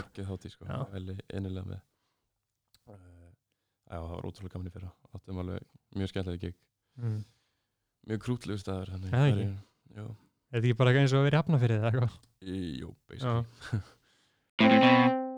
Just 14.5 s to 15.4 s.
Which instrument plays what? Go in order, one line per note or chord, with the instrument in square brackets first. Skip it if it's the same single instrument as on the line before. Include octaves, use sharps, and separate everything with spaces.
[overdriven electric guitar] A2 [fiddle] C4
[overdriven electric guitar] A2
B2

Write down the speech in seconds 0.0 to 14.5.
geggið þátt í sko, veldig einilega með. Já, það var ótrúlega gaman í fyrra. Áttum alveg mjög skemmtilega gig. Mm. mjög krútlegu staður þannig, Já, ekki? Já, er þetta ekki bara eins og að vera í hafna fyrir það eitthvað jú, basically